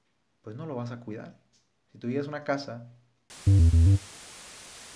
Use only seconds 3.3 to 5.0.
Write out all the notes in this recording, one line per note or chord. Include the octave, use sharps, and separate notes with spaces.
G2
E2
E2
G2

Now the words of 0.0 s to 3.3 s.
pues no lo vas a cuidar. Si tú llegas a una casa,